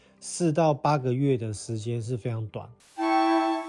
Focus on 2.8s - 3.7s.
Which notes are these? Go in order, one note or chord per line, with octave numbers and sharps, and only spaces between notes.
E4 G5 A5 C#6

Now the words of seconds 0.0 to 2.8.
四到八个月的时间是非常短。